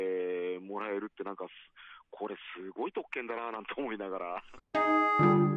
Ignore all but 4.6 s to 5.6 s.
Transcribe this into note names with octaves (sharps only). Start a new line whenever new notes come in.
D#4 G#4
D3 G3 F4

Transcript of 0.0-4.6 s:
もらえるってなんか、これすごい特権だななんて思いながら。